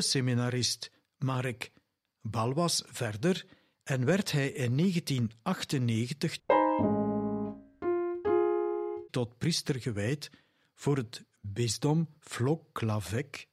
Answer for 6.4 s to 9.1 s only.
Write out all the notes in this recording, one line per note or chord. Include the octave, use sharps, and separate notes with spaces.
D#4 C5 G#5 A#5 B5
A1 G#3
F4
F4 G#4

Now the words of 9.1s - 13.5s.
tot priester gewijd voor het bisdom Vloklavek,